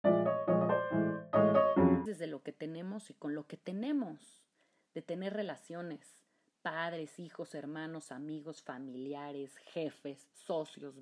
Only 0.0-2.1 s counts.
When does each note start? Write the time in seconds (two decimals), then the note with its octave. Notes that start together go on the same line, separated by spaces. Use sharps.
0.04 A#2 F3 G#3 D5 E5
0.25 C#5 D#5
0.47 A#2 F3 G#3 C#5 D#5
0.61 D#5
0.69 C5 D5
0.90 A2 E3 G#3
1.33 A2 E3 G#3 C#5 D#5
1.54 C#5 D#5
1.76 F2 C#3 F#3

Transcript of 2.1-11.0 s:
desde lo que tenemos y con lo que tenemos, de tener relaciones, padres, hijos, hermanos, amigos, familiares, jefes, socios,